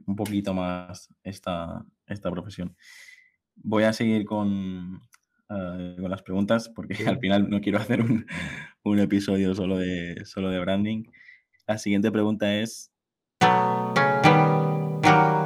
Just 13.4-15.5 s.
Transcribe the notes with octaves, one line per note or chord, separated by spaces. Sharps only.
B2 F#3 A3 B3
C#3 C#4
D#3 G3 B3
D#3 F#3 G3 A#3 F#4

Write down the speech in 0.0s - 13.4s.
un poquito más esta, esta profesión. Voy a seguir con, uh, con las preguntas porque sí. al final no quiero hacer un, un, episodio solo de, solo de branding. La siguiente pregunta es,